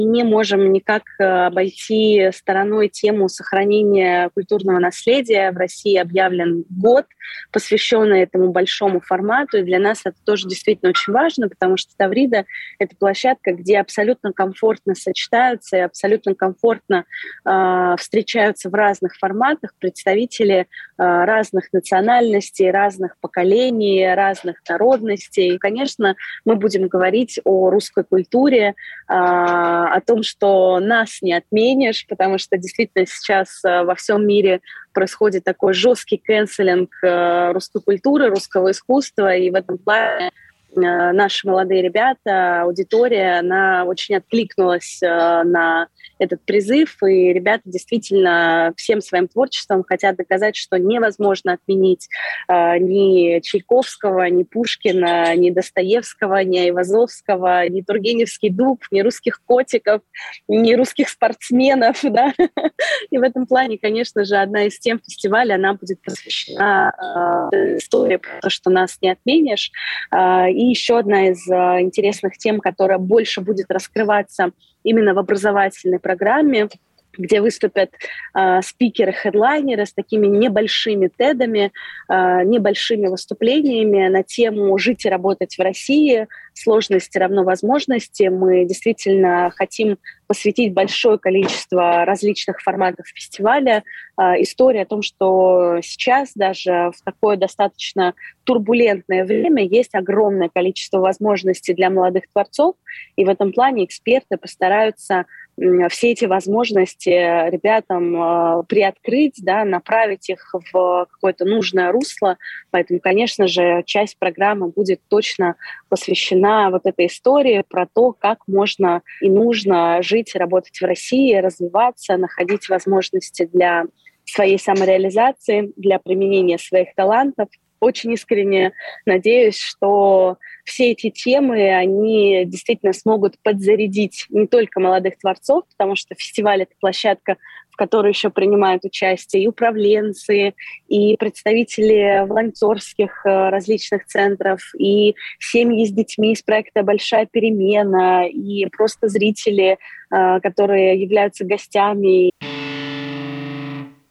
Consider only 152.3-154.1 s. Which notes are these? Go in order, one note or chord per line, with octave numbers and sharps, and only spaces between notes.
C#3 A4